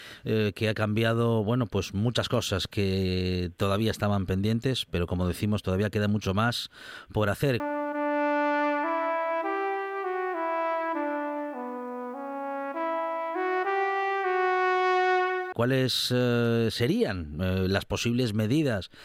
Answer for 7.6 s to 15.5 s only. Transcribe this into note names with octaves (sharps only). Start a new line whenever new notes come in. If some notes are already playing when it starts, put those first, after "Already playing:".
Already playing: D4
D4
E4
G4
F#4
E4
D4
B3
C#4
E4
F#4
G4
F#4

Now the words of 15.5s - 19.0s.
¿Cuáles eh, serían eh, las posibles medidas